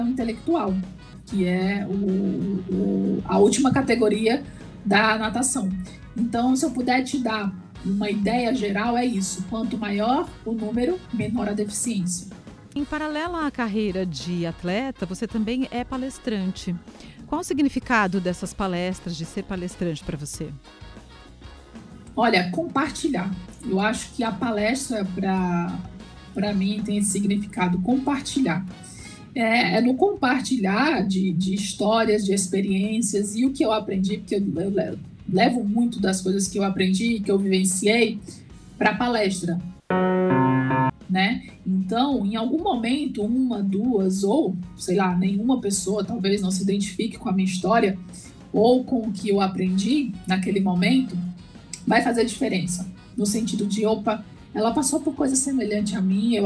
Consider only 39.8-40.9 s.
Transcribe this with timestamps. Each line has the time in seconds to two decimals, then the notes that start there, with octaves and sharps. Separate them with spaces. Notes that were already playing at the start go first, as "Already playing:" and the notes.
39.90 F#3
40.30 C3
40.70 C3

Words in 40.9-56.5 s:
Né? Então, em algum momento, uma, duas ou, sei lá, nenhuma pessoa talvez não se identifique com a minha história ou com o que eu aprendi naquele momento, vai fazer diferença no sentido de, opa, ela passou por coisa semelhante a mim, eu